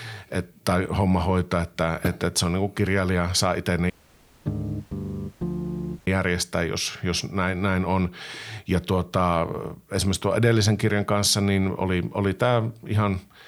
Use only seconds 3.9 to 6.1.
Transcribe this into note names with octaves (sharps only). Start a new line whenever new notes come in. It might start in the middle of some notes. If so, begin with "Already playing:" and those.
D2 G#2 D3 D#3
D2 G2
D2 F3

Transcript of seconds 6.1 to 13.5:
järjestää, jos, jos näin, näin on. Ja tuota, esimerkiksi tuo edellisen kirjan kanssa niin oli, oli tämä ihan–